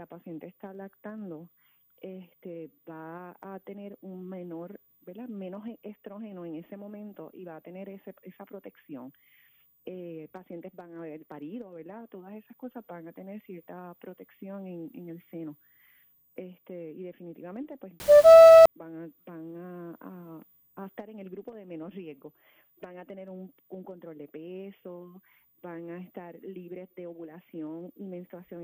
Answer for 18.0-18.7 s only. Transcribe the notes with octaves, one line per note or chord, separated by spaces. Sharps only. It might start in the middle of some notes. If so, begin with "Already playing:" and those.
D5
E5